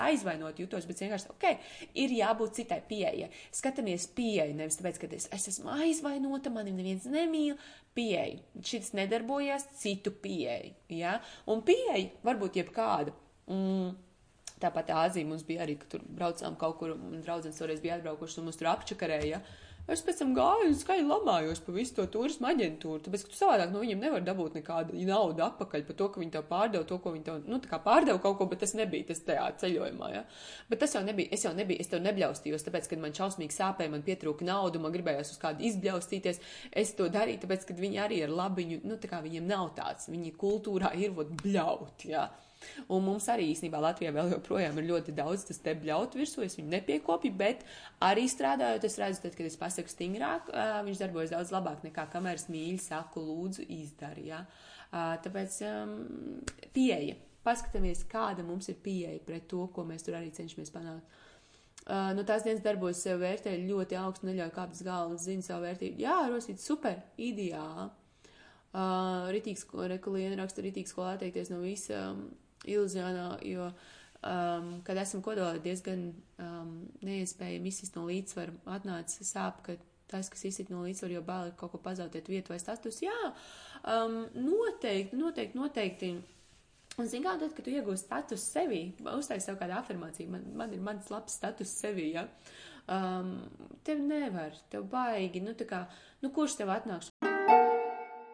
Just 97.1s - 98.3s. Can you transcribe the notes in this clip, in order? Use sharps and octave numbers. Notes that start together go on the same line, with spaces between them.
D#4 G4
A#4 F#5 A5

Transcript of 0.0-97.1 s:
aizvainot jūtos, bet vienkārši, ok, ir jābūt citai pieeja. Skatāmies pieeja, nevis tāpēc, ka es, es esmu aizvainota, mani neviens nemīl. Pieeja. Šis nedarbojās citu pieeja. Ja? Un pieeja var būt jebkāda. Mm. Tāpat Āzija mums bija arī, ka tur braucām kaut kur, un draudzens toreiz bija atbraukuši, un mums tur apčakarēja. Ja? Es pēc tam gāju un skaļi lamājos par visu to turismu aģentūru, tāpēc, ka tu savādāk no viņiem nevar dabūt nekādu naudu atpakaļ par to, ka viņi tev pārdeva to, ko viņi tev, nu, tā kā pārdeva kaut ko, bet tas nebija tas tajā ceļojumā, ja. Bet tas jau nebija, es jau nebiju, es tev nebļaustījos, tāpēc, kad man šausmīgi sāpēja, man pietrūka naudu, man gribējās uz kādu izbļaustīties, es to darīju, tāpēc, ka viņi arī ir labiņu, nu, tā kā viņiem nav tāds, viņi kultūrā ir, vot, bļaut, ja. Un mums arī īstenībā Latvijā vēl joprojām ir ļoti daudz tas te bļaut virsū, es viņu nepiekopju, bet arī strādājot, es redzu, tad, kad es pasaku stingrāk, viņš darbojas daudz labāk nekā kameras mīļi saku, lūdzu, izdari, jā. Tāpēc um, pieeja. Paskatāmies, kāda mums ir pieeja pret to, ko mēs tur arī cenšamies panākt. Uh, nu, tās dienas darbos sev vērtē ļoti augstu, neļauj kāpt uz galvas, zina savu vērtību. Jā, rosīt super, ideāli. Uh, ritīgs, ko Rekulīna raksta, ritīgs, ko atteikties no visa um, ilūzionā, jo, um, kad esam kodolā diezgan um, neiespējami izsist no līdzsvaru, atnāca sāp, ka tas, kas izsit no līdzsvaru, jo bail kaut ko pazaudēt vietu vai status. Jā, um, noteikti, noteikti, noteikti. Un, zinām, tad, kad tu iegūsi status sevi, uztaisi sev kādu afirmāciju, man, man ir mans labs status sevi, ja, um, tev nevar, tev baigi, nu, tā kā, nu, kurš tev atnāks